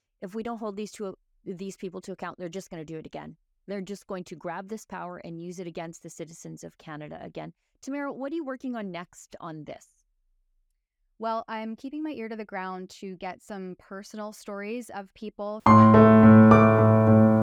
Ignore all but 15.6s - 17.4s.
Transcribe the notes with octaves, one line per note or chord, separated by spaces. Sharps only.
A2 C6
A3
A2
A3 D6
A2
A2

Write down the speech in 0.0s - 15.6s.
If we don't hold these two these people to account, they're just going to do it again. They're just going to grab this power and use it against the citizens of Canada again. Tamara, what are you working on next on this? Well, I'm keeping my ear to the ground to get some personal stories of people